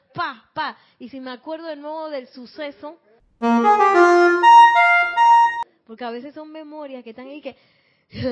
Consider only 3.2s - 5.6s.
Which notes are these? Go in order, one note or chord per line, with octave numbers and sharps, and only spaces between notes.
A#3
G#4
G4
F4
A#5
F5
A#5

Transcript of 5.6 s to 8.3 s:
porque a veces son memorias que están ahí que...